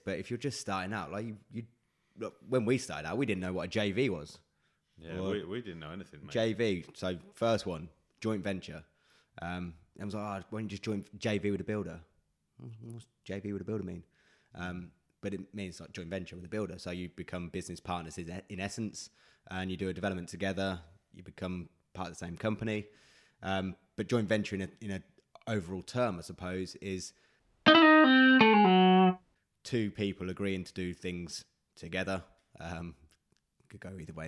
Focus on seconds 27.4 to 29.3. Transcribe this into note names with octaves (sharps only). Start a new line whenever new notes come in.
D#4
E4
D#4
C4
A3
G#3
F#3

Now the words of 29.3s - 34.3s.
two people agreeing to do things together. Um, could go either way.